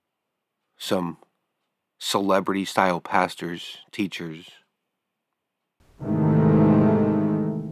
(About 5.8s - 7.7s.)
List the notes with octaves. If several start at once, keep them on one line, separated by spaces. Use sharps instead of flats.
G#2 C3 D#3 E3 G#3 A3